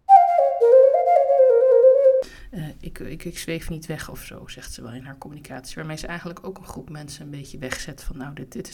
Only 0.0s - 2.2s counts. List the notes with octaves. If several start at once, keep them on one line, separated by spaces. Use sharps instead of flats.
G5
F5
F5
C#5
A#4
C5
C#5
F5
F5
C#5
C#5
C5
A#4
C5
A#4
C5
C#5
C5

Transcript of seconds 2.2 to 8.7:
ik, ik, ik zweef niet weg of zo, zegt ze wel in haar communicatie. Waarmee ze eigenlijk ook een groep mensen een beetje wegzet van nou, dit, dit is